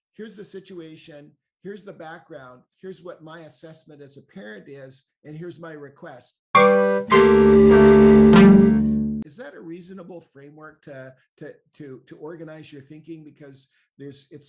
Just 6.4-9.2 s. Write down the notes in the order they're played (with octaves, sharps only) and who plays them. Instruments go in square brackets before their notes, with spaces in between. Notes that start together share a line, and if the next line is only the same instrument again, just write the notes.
[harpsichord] G3 B4 [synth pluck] C#6 D6 C7
[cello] D2 [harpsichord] A3 A#3 [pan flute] G4 [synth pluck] C6
[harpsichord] A3 A#3
[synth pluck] F3 G3